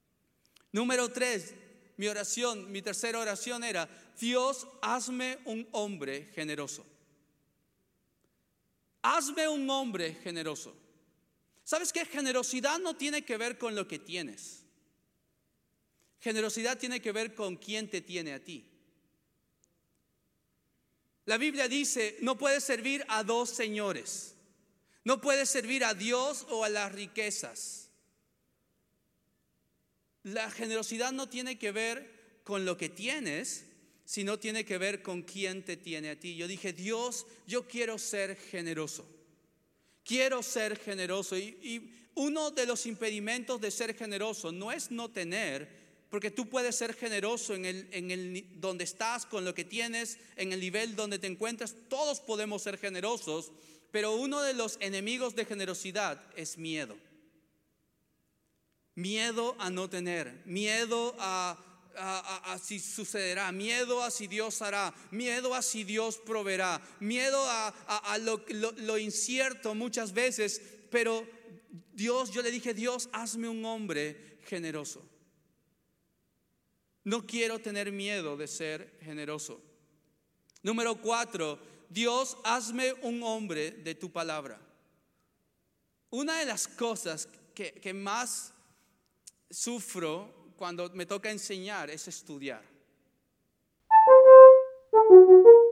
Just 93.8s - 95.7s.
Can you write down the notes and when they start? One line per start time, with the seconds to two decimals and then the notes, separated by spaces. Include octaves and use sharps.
93.90 A5
94.07 C5
94.24 C5
94.93 A4
95.10 F#4
95.27 F#4
95.45 A#4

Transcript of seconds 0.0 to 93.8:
Número tres, mi oración, mi tercera oración era, Dios, hazme un hombre generoso. Hazme un hombre generoso. ¿Sabes qué? Generosidad no tiene que ver con lo que tienes. Generosidad tiene que ver con quién te tiene a ti. La Biblia dice, no puedes servir a dos señores. No puedes servir a Dios o a las riquezas. La generosidad no tiene que ver con lo que tienes, sino tiene que ver con quién te tiene a ti. Yo dije, Dios, yo quiero ser generoso. Quiero ser generoso. Y, uno de los impedimentos de ser generoso no es no tener, porque tú puedes ser generoso en el, en el donde estás, con lo que tienes, en el nivel donde te encuentras. Todos podemos ser generosos, pero uno de los enemigos de generosidad es miedo. Miedo a no tener, miedo a a, si sucederá, miedo a si Dios hará, miedo a si Dios proveerá, miedo a, lo, incierto muchas veces, pero Dios, yo le dije, Dios, hazme un hombre generoso. No quiero tener miedo de ser generoso. Número cuatro, Dios, hazme un hombre de tu palabra. Una de las cosas que, que más sufro cuando me toca enseñar es estudiar.